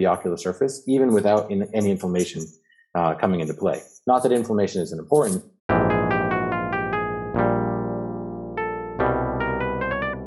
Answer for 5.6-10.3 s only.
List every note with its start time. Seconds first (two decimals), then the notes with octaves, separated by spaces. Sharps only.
5.69 A#1 G#2 E3 G4
5.90 G#4
6.11 G4
6.31 F#4
6.52 F4
6.73 G4
6.93 G#4
7.34 A#1 A#2 G3
8.57 A4
8.99 C2 B2 G3
9.40 A#4
9.61 B4
9.81 C5
9.91 C#5
10.02 D5